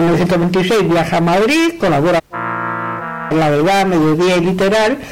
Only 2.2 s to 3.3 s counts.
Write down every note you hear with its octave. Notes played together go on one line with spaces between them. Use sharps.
A#2 F3 A#3 E4
E3 A#3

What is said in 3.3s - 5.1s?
en La Verdad, Mediodía y Literal.